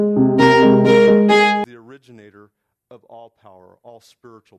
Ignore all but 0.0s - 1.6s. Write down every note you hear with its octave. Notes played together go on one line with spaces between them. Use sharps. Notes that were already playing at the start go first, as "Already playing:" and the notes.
Already playing: G#3
C3
C3 A#4
G#3
G#3 A#4
G#3
G#3 G#4